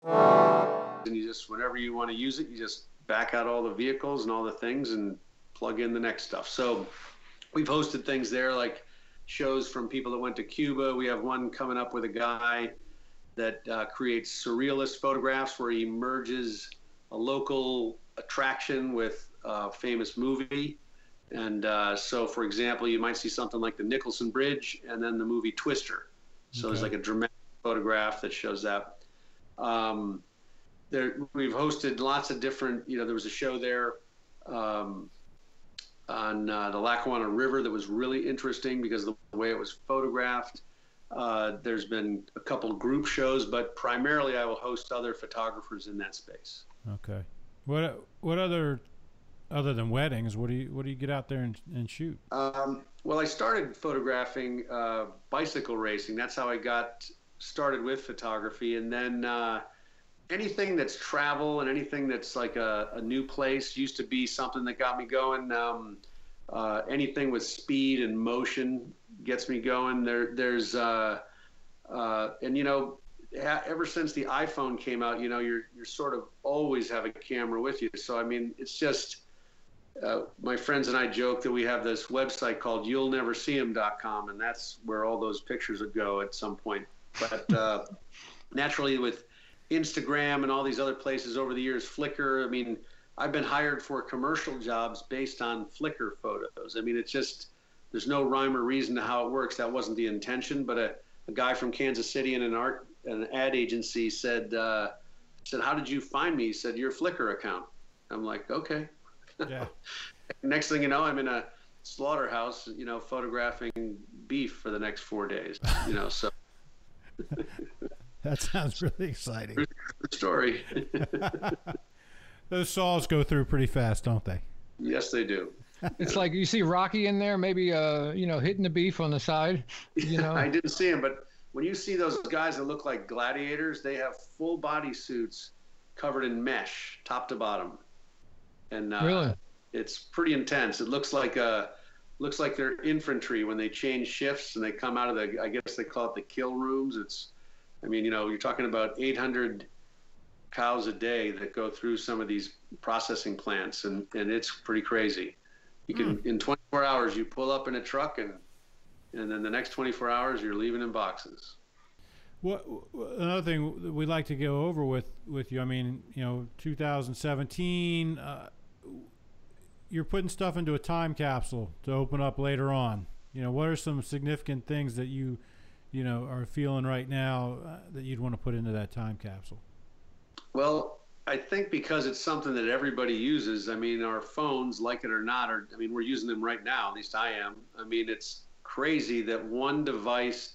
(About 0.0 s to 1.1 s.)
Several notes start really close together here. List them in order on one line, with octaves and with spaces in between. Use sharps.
E3 D3 A3 G3 B2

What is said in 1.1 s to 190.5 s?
and you just whenever you want to use it, you just back out all the vehicles and all the things and plug in the next stuff. So we've hosted things there like shows from people that went to Cuba. We have one coming up with a guy that uh, creates surrealist photographs where he merges a local attraction with a famous movie. And uh, so, for example, you might see something like the Nicholson Bridge and then the movie Twister. So there's like a dramatic photograph that shows that. Um, there, we've hosted lots of different. You know, there was a show there um, on uh, the Lackawanna River that was really interesting because of the way it was photographed. Uh, there's been a couple group shows, but primarily I will host other photographers in that space. Okay. What what other other than weddings? What do you what do you get out there and, and shoot? Um, well, I started photographing uh, bicycle racing. That's how I got started with photography. And then uh, anything that's travel and anything that's like a, a new place used to be something that got me going. Um, uh, anything with speed and motion gets me going. There, there's, uh, uh, and you know, ever since the iPhone came out, you know, you're you're sort of always have a camera with you. So I mean, it's just uh, my friends and I joke that we have this website called you'll never see him.com and that's where all those pictures would go at some point. But uh, naturally with Instagram and all these other places over the years, Flickr, I mean, I've been hired for commercial jobs based on Flickr photos. I mean, it's just there's no rhyme or reason to how it works. That wasn't the intention, but a, a guy from Kansas City in an art an ad agency said uh, said, "How did you find me?" He said, "Your Flickr account." I'm like, "Okay." Yeah. Next thing you know, I'm in a slaughterhouse, you know, photographing beef for the next four days. You know, so That sounds really exciting. the story. Those saws go through pretty fast, don't they? yes, they do. It's like you see Rocky in there, maybe uh, you know, hitting the beef on the side. You know, I didn't see him, but when you see those guys that look like gladiators, they have full body suits covered in mesh, top to bottom, and uh, Really? it's pretty intense. It looks like a looks like they're infantry when they change shifts and they come out of the. I guess they call it the kill rooms. It's, I mean, you know, you're talking about 800 cows a day that go through some of these processing plants, and and it's pretty crazy. You can in 24 hours you pull up in a truck and and then the next 24 hours you're leaving in boxes. What another thing we'd like to go over with with you? I mean, you know, 2017. Uh, you're putting stuff into a time capsule to open up later on. You know, what are some significant things that you, you know, are feeling right now uh, that you'd want to put into that time capsule? Well, I think because it's something that everybody uses. I mean, our phones, like it or not, are. I mean, we're using them right now. At least I am. I mean, it's crazy that one device